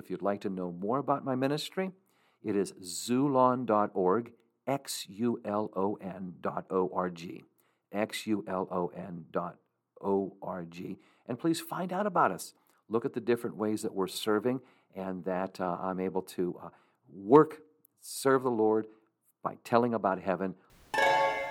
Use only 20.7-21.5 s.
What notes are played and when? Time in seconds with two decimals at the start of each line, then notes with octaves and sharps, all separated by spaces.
20.94 A5
20.98 C#5
21.02 F#5
21.06 F5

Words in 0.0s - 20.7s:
If you'd like to know more about my ministry, it is xulon.org, X U L O N dot O R G. X U L O N dot O R G. And please find out about us. Look at the different ways that we're serving and that uh, I'm able to uh, work, serve the Lord by telling about heaven,